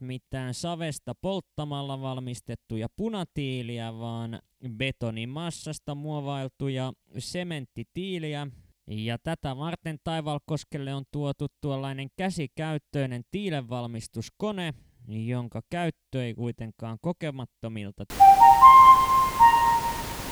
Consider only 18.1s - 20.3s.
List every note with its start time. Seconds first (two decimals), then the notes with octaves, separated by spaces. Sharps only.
18.20 G5
18.40 A#5
18.62 C6
19.40 A#5